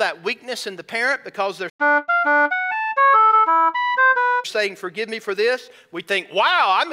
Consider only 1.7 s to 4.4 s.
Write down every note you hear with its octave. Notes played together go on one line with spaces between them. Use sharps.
D4
F5
D4
F#5
A5
C#5
A4
A4
E4
B5
C5
B4